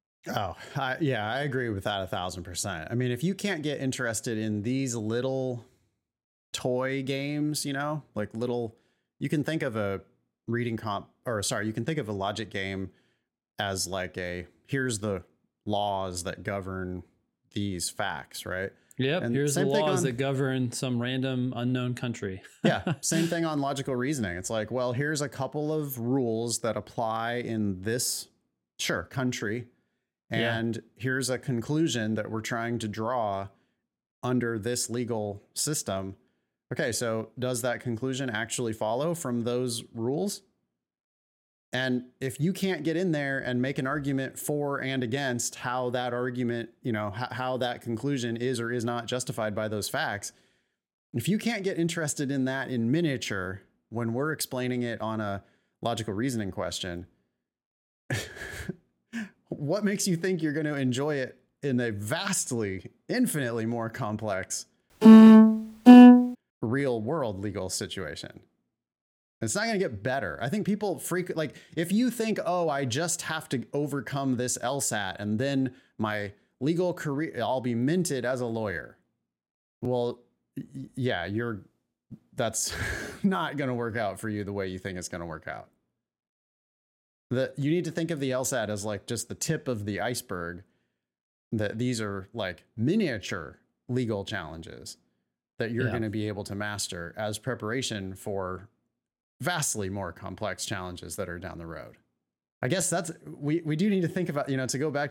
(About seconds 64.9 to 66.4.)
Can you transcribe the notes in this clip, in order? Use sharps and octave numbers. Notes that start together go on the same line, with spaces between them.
A3
B3